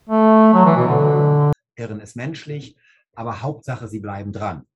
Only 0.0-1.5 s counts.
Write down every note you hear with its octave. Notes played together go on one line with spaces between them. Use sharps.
A3
F#3
E3
B2
D3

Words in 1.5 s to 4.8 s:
Irren ist menschlich, aber Hauptsache, Sie bleiben dran.